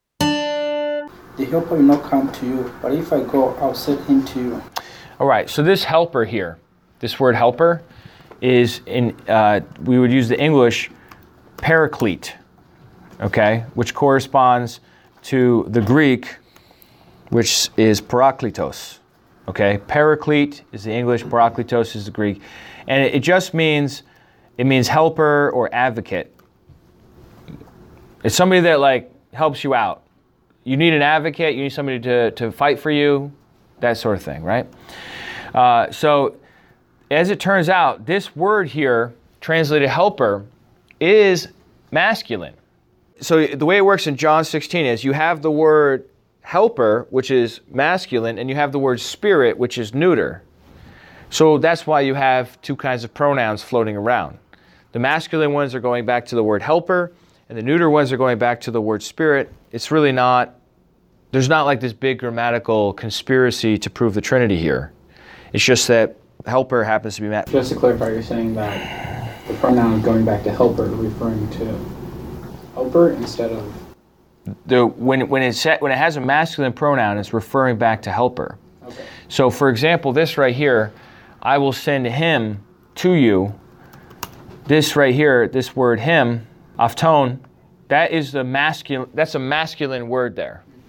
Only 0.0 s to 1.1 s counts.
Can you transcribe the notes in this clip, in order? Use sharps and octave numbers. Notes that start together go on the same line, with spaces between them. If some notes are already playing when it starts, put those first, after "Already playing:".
D4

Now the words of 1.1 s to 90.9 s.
the helper will not come to you. But if I go, I'll send him to you. All right, so this helper here, this word helper, is in, uh, we would use the English paraclete, okay, which corresponds to the Greek, which is parakletos, okay. Paraclete is the English, parakletos is the Greek, and it, it just means, it means helper or advocate. It's somebody that like helps you out. You need an advocate, you need somebody to, to fight for you, that sort of thing, right? Uh, so, as it turns out, this word here, translated helper, is masculine. So, the way it works in John 16 is you have the word helper, which is masculine, and you have the word spirit, which is neuter. So, that's why you have two kinds of pronouns floating around. The masculine ones are going back to the word helper, and the neuter ones are going back to the word spirit. It's really not, there's not like this big grammatical conspiracy to prove the Trinity here. It's just that helper happens to be ma- Just to clarify, you're saying that the pronoun going back to helper, referring to helper instead of the when when it set, when it has a masculine pronoun, it's referring back to helper. okay. So, for example, this right here, I will send him to you. This right here, this word him, aftone, that is the masculine. That's a masculine word there.